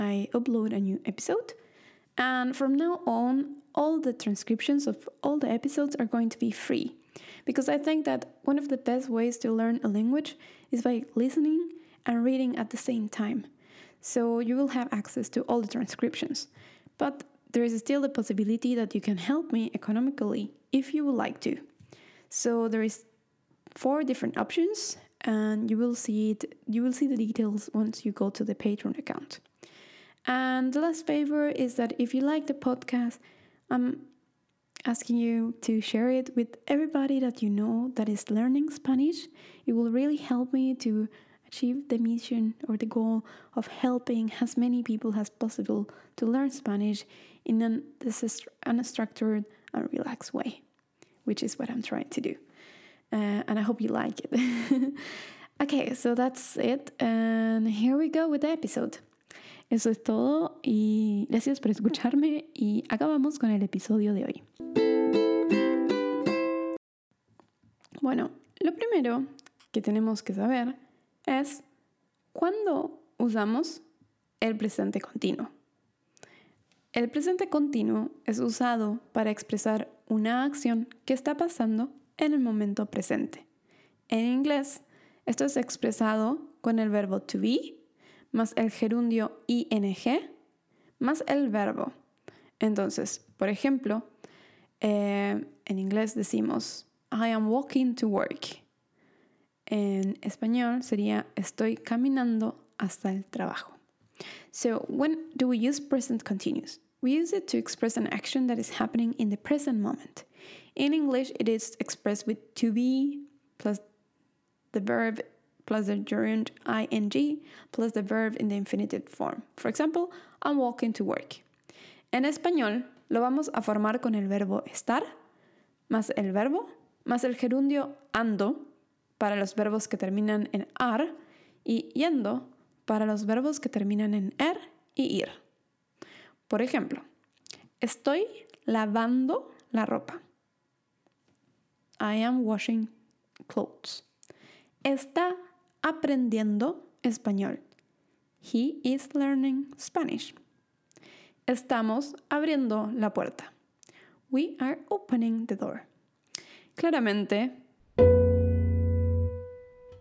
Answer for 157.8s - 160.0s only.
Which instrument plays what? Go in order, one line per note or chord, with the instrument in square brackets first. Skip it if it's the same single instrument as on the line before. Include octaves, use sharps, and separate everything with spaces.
[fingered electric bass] F2 A#3 [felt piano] B4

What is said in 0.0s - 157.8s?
I upload a new episode. And from now on, all the transcriptions of all the episodes are going to be free. Because I think that one of the best ways to learn a language is by listening and reading at the same time. So you will have access to all the transcriptions. But there is still the possibility that you can help me economically if you would like to. So there is four different options and you will see it you will see the details once you go to the patreon account and the last favor is that if you like the podcast i'm asking you to share it with everybody that you know that is learning spanish it will really help me to achieve the mission or the goal of helping as many people as possible to learn spanish in an unstructured and relaxed way which is what i'm trying to do uh, and I hope you like it. okay, so that's it, and here we go with the episode. Eso es todo y gracias por escucharme y acabamos con el episodio de hoy. Bueno, lo primero que tenemos que saber es cuándo usamos el presente continuo. El presente continuo es usado para expresar una acción que está pasando en el momento presente. En inglés, esto es expresado con el verbo to be más el gerundio ing más el verbo. Entonces, por ejemplo, eh, en inglés decimos I am walking to work. En español sería estoy caminando hasta el trabajo. So, when do we use present continuous? We use it to express an action that is happening in the present moment. In English, it is expressed with to be plus the verb plus the gerund ing plus the verb in the infinitive form. For example, I'm walking to work. En español, lo vamos a formar con el verbo estar, más el verbo, más el gerundio ando para los verbos que terminan en ar y yendo para los verbos que terminan en er y ir. Por ejemplo, estoy lavando la ropa. I am washing clothes. Está aprendiendo español. He is learning Spanish. Estamos abriendo la puerta. We are opening the door. Claramente,